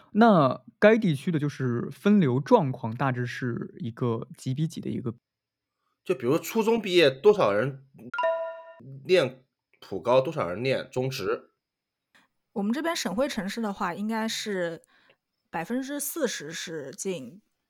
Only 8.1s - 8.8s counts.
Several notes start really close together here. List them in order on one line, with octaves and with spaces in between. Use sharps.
F6 B5 E5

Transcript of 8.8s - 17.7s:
念普高，多少人念中职。我们这边省会城市的话，应该是百分之四十是进